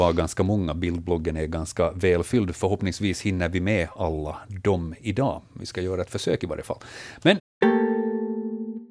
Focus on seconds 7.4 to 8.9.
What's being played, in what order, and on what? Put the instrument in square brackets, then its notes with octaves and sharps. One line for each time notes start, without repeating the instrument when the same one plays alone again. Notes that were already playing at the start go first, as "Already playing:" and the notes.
[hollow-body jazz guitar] A3 A#3 G4 A4